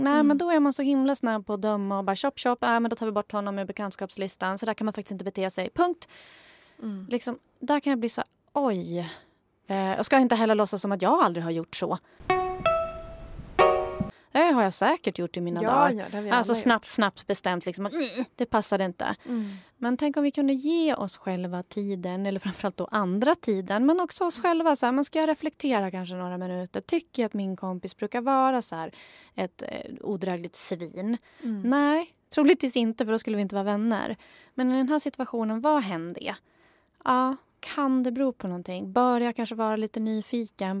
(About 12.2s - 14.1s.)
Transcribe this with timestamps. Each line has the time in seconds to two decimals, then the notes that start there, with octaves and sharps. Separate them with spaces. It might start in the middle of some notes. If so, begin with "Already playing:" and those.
12.30 F#4
12.66 E5
13.59 F#4 G4 A#4 C#5 D#5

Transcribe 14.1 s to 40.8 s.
Det har jag säkert gjort i mina Ja, dagar. ja, Alltså snabbt, snabbt bestämt liksom att "Nej, det passade inte. gjort. Mm. Men tänk om vi kunde ge oss själva tiden, eller framförallt då andra tiden, men också oss själva. Så här, man ska reflektera kanske några minuter. Tycker jag att min kompis brukar vara så här ett eh, odrägligt svin? Mm. Nej, troligtvis inte för då skulle vi inte vara vänner. Men i den här situationen, vad hände? Ja, kan det bero på någonting? Bör jag kanske vara lite nyfiken?